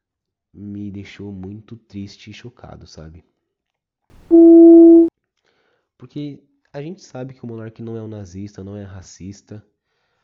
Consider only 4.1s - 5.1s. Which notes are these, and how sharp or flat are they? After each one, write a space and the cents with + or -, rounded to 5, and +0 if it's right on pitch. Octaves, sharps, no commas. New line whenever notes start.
E4 +20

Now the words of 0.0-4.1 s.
me deixou muito triste e chocado, sabe?